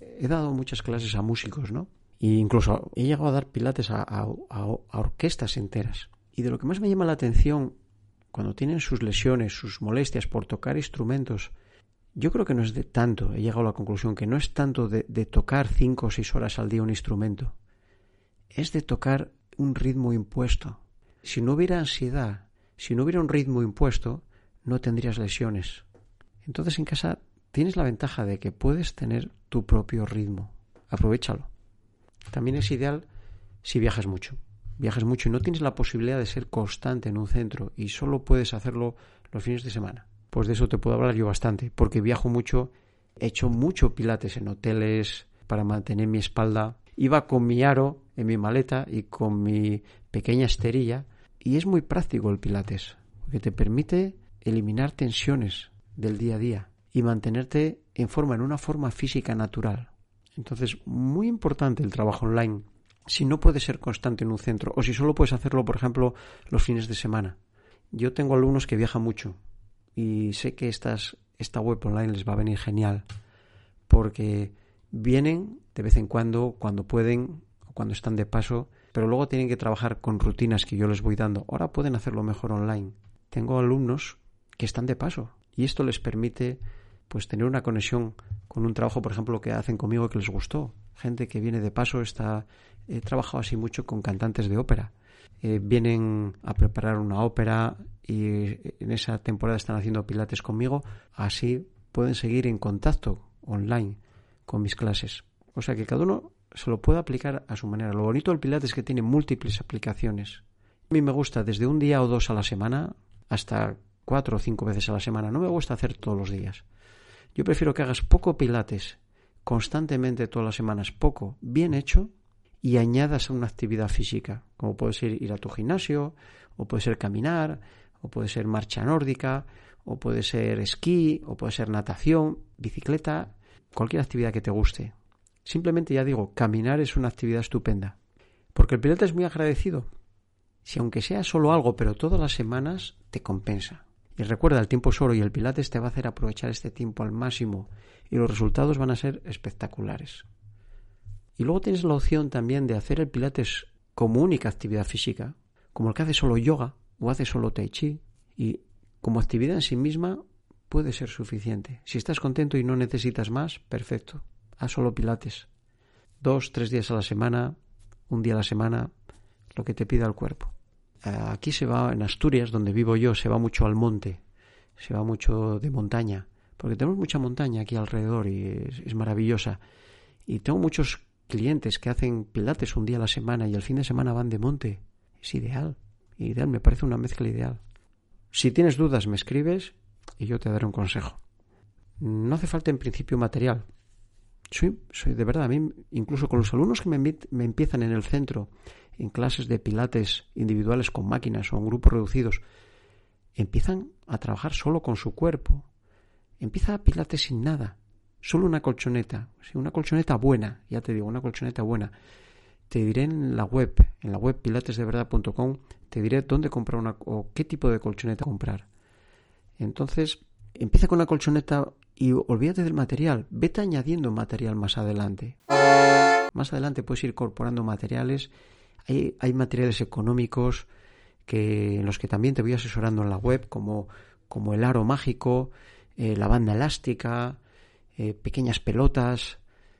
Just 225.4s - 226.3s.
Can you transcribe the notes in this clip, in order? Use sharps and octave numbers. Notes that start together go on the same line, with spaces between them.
C#3 F4 F#4 A4